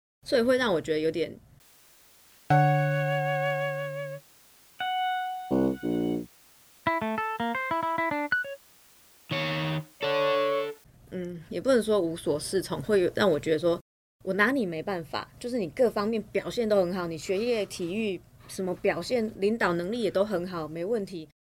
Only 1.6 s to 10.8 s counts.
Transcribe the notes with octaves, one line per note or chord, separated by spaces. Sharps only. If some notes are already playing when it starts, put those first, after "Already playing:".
D3 C#5 F#5
F#5
C2
A#1
E4
A3
A4
A#3
C5
E4
E4
E4
D4
F#6
C#5
D#3 C#5
A4 C#5 D5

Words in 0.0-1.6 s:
所以会让我觉得有点，